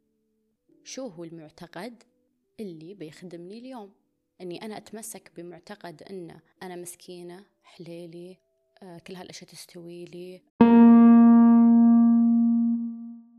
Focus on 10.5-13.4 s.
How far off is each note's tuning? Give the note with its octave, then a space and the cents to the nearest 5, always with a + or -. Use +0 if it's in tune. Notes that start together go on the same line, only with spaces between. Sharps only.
A#3 +0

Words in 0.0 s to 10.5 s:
شو هو المعتقد اللي بيخدمني اليوم؟ أني أنا أتمسك بمعتقد أن أنا مسكينة حليلي كل هالأشياء تستوي لي.